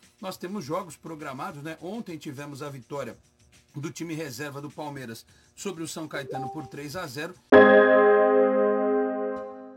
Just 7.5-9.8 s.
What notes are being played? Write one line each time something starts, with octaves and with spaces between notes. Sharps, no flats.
G#3 C4 C5 D#5 G#6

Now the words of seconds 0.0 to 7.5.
nós temos jogos programados, né? Ontem tivemos a vitória do time reserva do Palmeiras sobre o São Caetano por 3 a 0